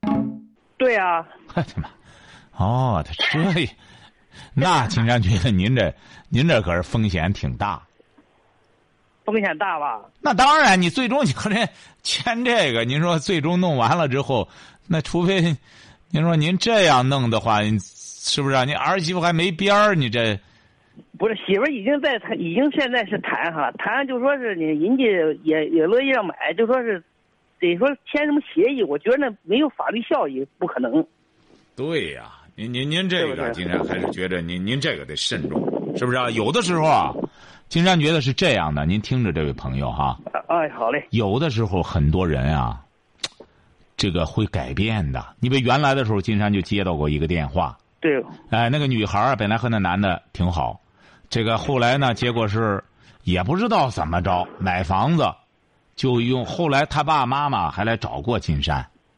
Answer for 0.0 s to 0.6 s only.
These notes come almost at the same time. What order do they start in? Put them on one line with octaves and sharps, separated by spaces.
G#3 C#4 A3 C3